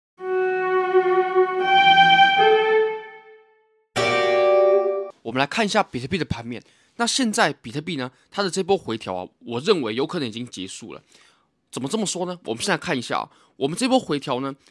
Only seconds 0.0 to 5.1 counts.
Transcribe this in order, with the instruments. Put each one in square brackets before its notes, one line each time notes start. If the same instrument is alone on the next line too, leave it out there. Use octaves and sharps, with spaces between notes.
[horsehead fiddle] F#4
G5
A4
[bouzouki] A#3 F#4 G4 D5